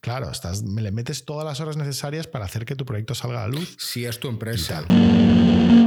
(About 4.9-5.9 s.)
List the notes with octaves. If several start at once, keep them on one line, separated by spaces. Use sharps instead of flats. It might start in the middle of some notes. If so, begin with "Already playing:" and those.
Already playing: G#2 F#3 A#3
F2
F2
F2
A#3